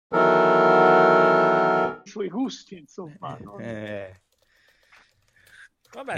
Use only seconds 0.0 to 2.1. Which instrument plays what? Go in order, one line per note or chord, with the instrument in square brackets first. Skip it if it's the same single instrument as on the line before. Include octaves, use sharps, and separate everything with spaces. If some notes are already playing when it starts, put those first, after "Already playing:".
[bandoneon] D#3 E3 F#3 B3 A4 A#4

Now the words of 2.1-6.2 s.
suoi gusti, insomma. No? Eh. Vabbè.